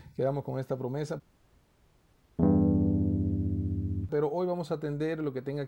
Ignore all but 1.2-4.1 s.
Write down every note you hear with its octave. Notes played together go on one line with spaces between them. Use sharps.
E2 G2